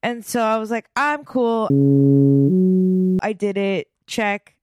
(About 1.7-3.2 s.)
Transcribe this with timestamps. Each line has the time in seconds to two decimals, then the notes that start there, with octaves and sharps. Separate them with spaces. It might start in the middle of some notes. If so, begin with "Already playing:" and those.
Already playing: C#3
2.49 F#3